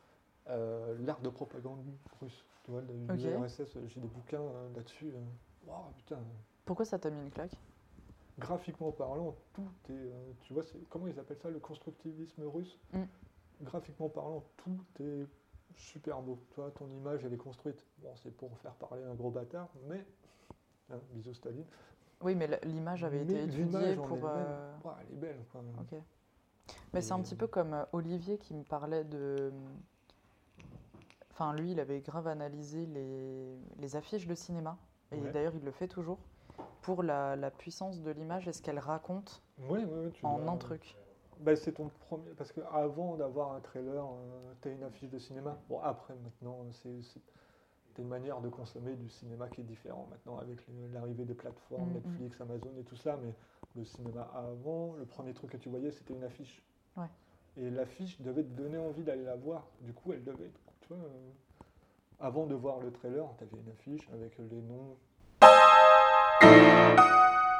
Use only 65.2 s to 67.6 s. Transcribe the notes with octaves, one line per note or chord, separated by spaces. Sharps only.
C5 D#5 G#5 A5 D#6 E6
A#1 D#4 E4 A4 A#6 C7
F#5 D#6